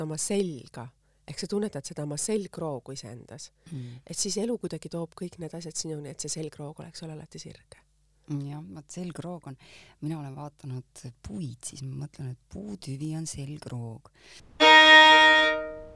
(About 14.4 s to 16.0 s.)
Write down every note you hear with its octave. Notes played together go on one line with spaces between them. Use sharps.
D#4 A#4